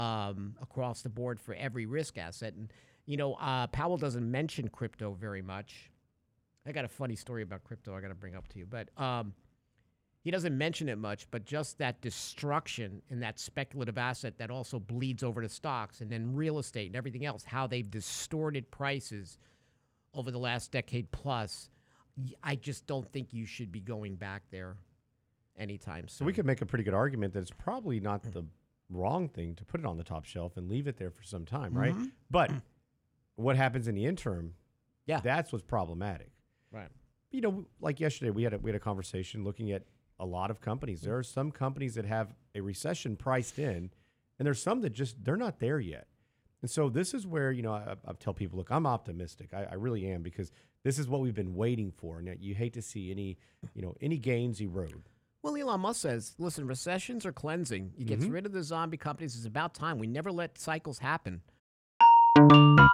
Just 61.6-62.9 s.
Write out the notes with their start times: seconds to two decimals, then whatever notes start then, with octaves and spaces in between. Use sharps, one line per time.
62.01 A#5
62.36 D3
62.50 D3 D6 F7
62.78 C#2 B5 F6